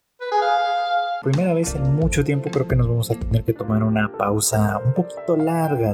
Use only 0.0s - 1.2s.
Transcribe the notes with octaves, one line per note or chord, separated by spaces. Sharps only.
B4
G#4
F5